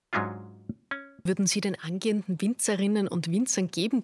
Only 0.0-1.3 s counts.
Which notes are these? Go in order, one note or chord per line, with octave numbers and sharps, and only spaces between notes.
G#2 F#3 G#3 C#4 D4 F4
C#4